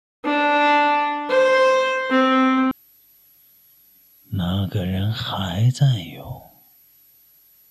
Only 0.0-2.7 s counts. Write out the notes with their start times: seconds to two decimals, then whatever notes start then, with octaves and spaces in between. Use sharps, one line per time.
0.25 D4
1.29 C5
2.10 C4